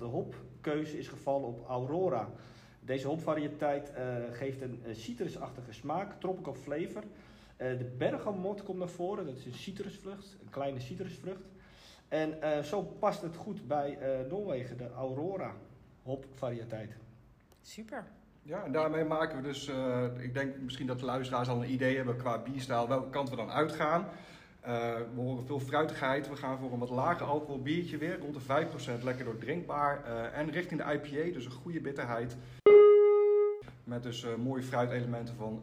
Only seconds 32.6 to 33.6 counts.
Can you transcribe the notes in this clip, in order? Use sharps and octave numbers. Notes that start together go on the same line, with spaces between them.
G#4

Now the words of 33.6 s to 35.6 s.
Met dus eh, mooie fruitelementen van